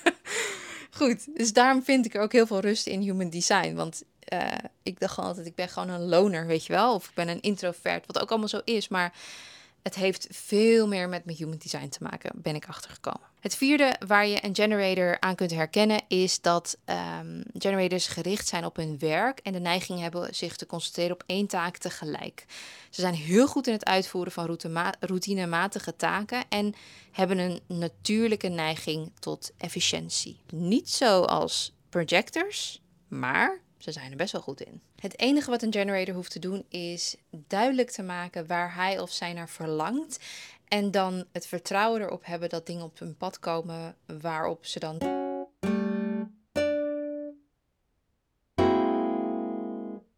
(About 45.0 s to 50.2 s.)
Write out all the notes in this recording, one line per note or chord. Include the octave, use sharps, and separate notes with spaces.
C#4 F#4
G3 A3
D4 D5
G#3 A#3 C4 E4 F#4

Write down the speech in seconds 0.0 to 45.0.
goed, dus daarom vind ik er ook heel veel rust in human design. Want uh, ik dacht altijd, ik ben gewoon een loner, weet je wel. Of ik ben een introvert, wat ook allemaal zo is. Maar het heeft veel meer met mijn human design te maken, ben ik achtergekomen. Het vierde waar je een generator aan kunt herkennen is dat um, generators gericht zijn op hun werk en de neiging hebben zich te concentreren op één taak tegelijk. Ze zijn heel goed in het uitvoeren van routinematige taken en hebben een natuurlijke neiging tot efficiëntie. Niet zoals projectors, maar ze zijn er best wel goed in. Het enige wat een generator hoeft te doen is duidelijk te maken waar hij of zij naar verlangt. En dan het vertrouwen erop hebben dat dingen op hun pad komen waarop ze dan